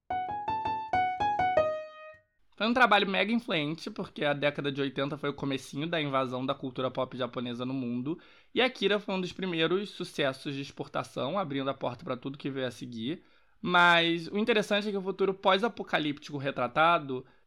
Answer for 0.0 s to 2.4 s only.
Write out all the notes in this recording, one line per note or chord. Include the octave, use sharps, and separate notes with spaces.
F#5
G#5
A5
A5
F#5
G#5
F#5
D#5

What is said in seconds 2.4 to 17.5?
Foi um trabalho mega influente, porque a década de 80 foi o comecinho da invasão da cultura pop japonesa no mundo, e Akira foi um dos primeiros sucessos de exportação, abrindo a porta para tudo que veio a seguir. Mas o interessante é que o futuro pós-apocalíptico retratado